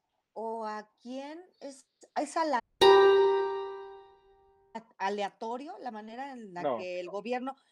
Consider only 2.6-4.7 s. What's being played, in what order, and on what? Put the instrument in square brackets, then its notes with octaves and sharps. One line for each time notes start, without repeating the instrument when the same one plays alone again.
[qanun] G4 A#5 B5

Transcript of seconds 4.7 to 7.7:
aleatorio la manera en la que el gobierno